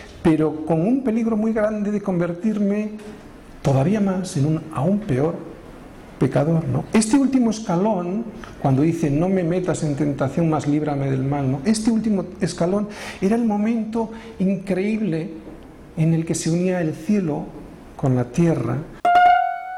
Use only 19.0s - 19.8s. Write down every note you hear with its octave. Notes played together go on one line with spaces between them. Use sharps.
F5
F5
F#5